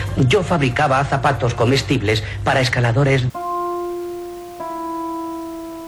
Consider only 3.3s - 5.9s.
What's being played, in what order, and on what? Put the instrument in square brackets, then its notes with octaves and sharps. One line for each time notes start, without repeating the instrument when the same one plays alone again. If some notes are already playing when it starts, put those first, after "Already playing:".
[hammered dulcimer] F4
E4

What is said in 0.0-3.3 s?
Yo fabricaba zapatos comestibles para escaladores